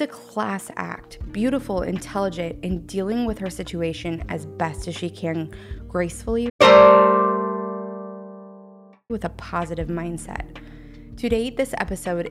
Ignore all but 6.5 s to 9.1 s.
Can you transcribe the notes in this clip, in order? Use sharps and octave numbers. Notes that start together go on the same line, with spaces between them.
G3 A3 A#4 C5 D5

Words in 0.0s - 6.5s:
a class act, beautiful, intelligent, and dealing with her situation as best as she can, gracefully